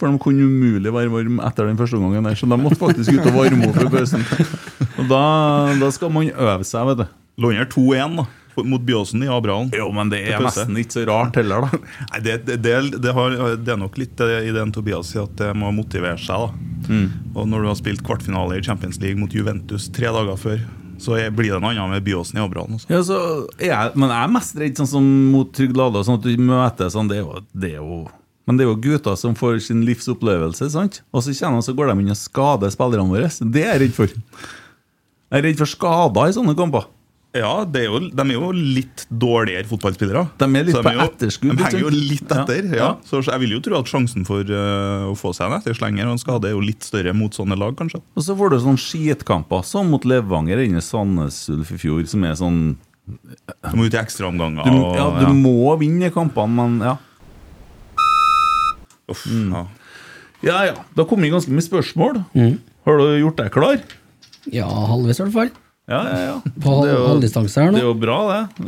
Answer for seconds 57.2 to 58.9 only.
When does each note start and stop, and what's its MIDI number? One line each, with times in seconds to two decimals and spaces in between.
57.98 58.70 87
57.98 58.70 88